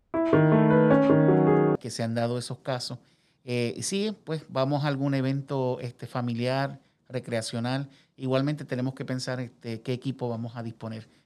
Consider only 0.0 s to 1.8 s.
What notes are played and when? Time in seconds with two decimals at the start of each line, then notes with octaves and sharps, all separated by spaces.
0.14 E4
0.33 D#3
0.52 A3
0.70 B4
0.90 C#4
1.09 D#3
1.28 F#3
1.47 G#4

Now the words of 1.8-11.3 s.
que se han dado esos casos eh, sí, pues vamos a algún evento este, familiar, recreacional. Igualmente tenemos que pensar este, qué equipo vamos a disponer